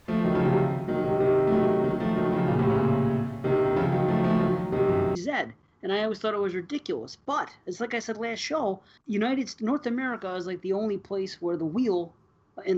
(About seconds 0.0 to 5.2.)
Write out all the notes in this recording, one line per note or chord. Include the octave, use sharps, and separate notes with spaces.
F3 A3
D#3 F#3
C#3 F3
C3 D#3
D#3 F#3
C3 D#3
C3 D#3
A3
D#3 F#3
D#3 F#3
F3 A3
D#3 F#3
C#3 F3
A#2 C#3
A2 C3
A#2 C#3
C3 D#3
D#3
C#3 F3
D#3 F#3
F3 A3
F3 A3
D#3 F#3
C3 D#3
F#2